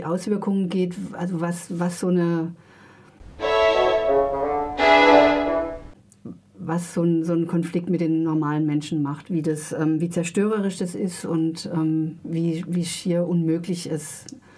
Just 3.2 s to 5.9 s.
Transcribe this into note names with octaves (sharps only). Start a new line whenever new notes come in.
D3 E4 A4 C#5 E5
B2
C#3
C#3
D3
D4 G#4 B4 E5
E3
D3
E3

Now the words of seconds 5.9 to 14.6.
was so ein, so ein Konflikt mit den normalen Menschen macht, wie, das, ähm, wie zerstörerisch das ist und ähm, wie, wie schier unmöglich es